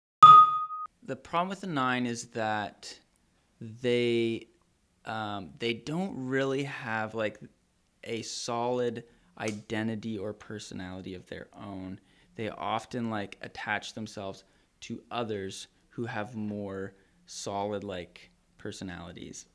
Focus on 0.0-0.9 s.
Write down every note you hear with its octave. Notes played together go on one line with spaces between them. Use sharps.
D#6